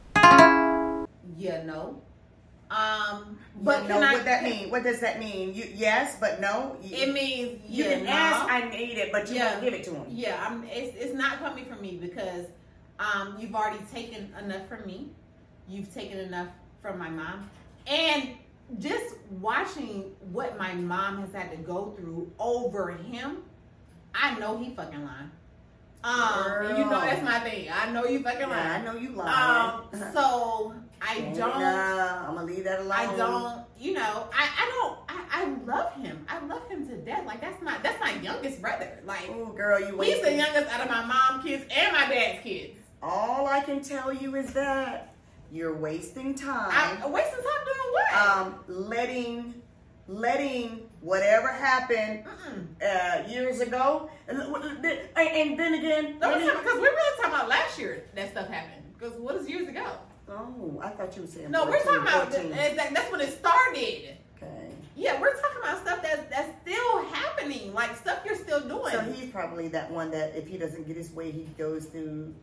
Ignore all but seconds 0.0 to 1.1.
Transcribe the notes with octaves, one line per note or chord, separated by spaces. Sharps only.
G#4
F4
C#4
E4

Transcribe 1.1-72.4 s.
Yeah, no. Um, but no, I? what that mean? What does that mean? You yes, but no. You, It means you yeah, can no. ask. I need it, but you Yeah. won't give it to him. Yeah, I'm, it's it's not coming from me because um, you've already taken enough from me. You've taken enough from my mom, and just watching what my mom has had to go through over him, I know he fucking lying. Um, you know that's my thing. I know you fucking Yeah, I know you lying. Um, so I don't. Nah, I'm gonna leave that alone. I don't, you know, I, I don't, I, I love him. I love him to death. Like that's my, that's my youngest brother. Like Oh, girl, you. he's the youngest out of my mom kids and my dad's kids. All I can tell you is that you're wasting time. I wasting time doing what? um, letting, letting whatever happened uh, years ago, and, and and then again. No, because we're really talking about last year that stuff happened. Because what is years ago? Oh, I thought you were saying. No, we're 14, talking about 14. that, that's when it started. Okay. Yeah, we're talking about stuff that's that's still happening, like stuff you're still doing. So he's probably that one that if he doesn't get his way, he goes through